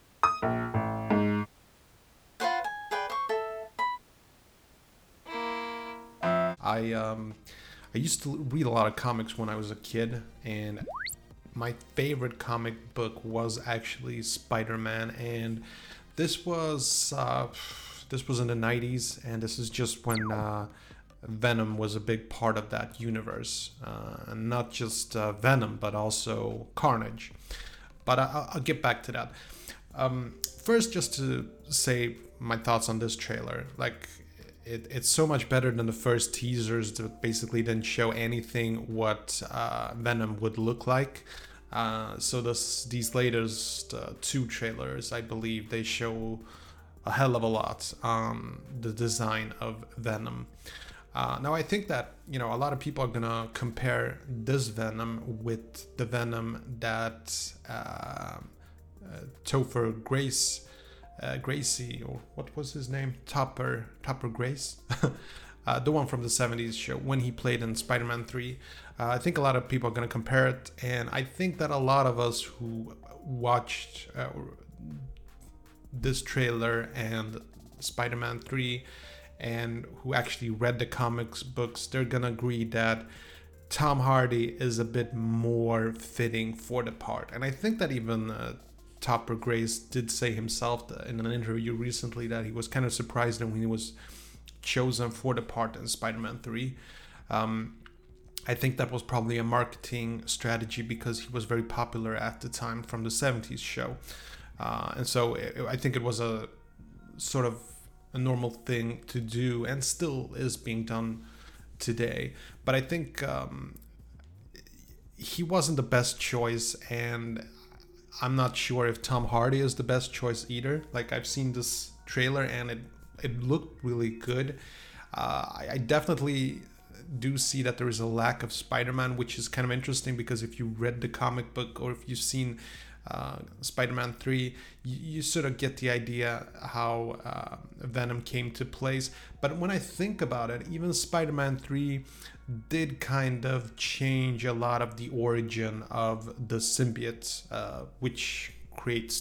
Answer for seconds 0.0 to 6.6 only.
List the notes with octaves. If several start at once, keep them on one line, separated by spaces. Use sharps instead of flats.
D#6
A#1
A1
G#2
F4 B4 C5 F#5
G#5
G#4 B4 D5 G5
C5 C#6
A4 E5
B5
A#3 E4
F2 E5 F5